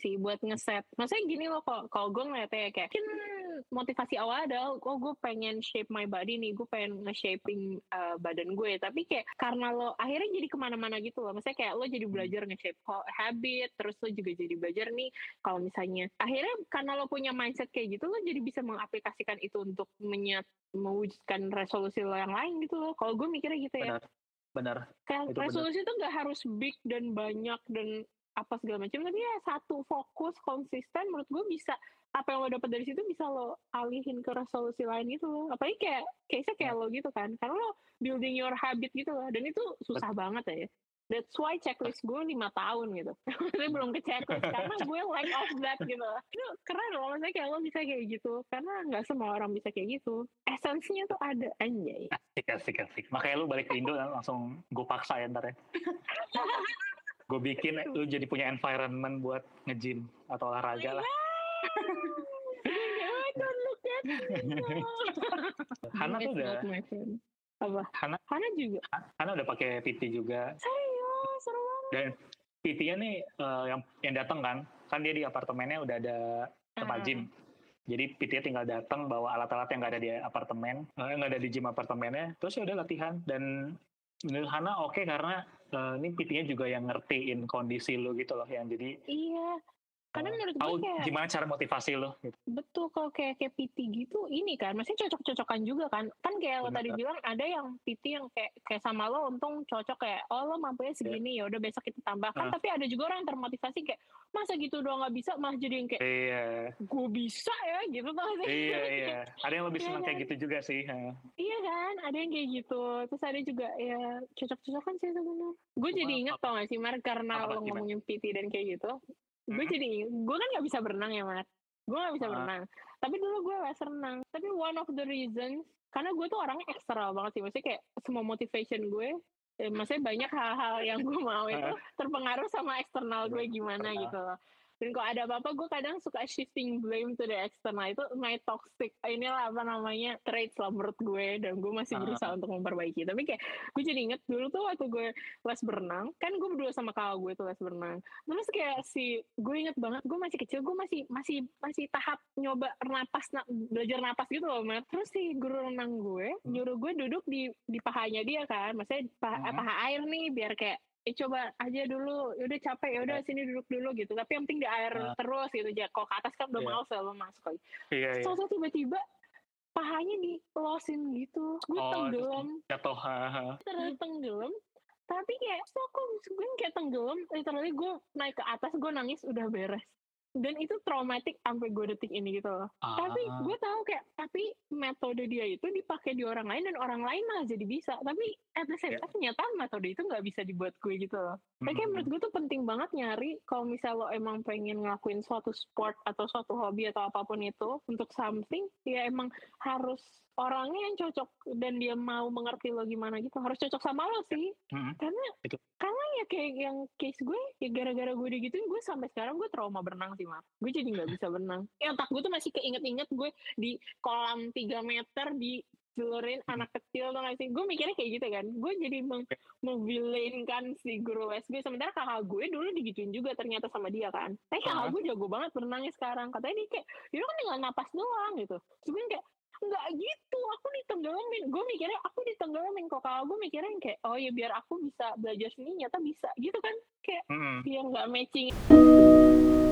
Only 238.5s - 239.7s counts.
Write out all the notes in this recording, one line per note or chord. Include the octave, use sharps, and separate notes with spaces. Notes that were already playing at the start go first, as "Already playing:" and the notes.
B3 D#4 D#5
F#3